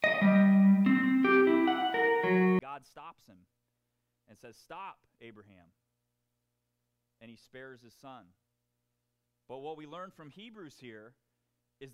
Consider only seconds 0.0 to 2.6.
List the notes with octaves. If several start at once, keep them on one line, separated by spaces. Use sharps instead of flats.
D#5
G3
C4
G4
E4
F#5
A#4
F#3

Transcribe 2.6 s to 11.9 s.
God stops him and says, Stop, Abraham. And he spares his son. But what we learn from Hebrews here is